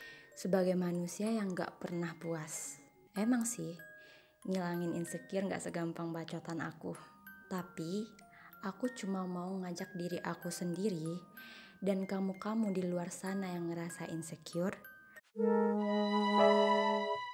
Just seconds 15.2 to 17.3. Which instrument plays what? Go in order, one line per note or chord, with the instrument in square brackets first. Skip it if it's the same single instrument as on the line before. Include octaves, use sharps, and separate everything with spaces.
[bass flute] G#3 [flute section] A4 A#4
[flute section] D#5 [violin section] B5
[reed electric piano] G#4 D5 E5 [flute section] A5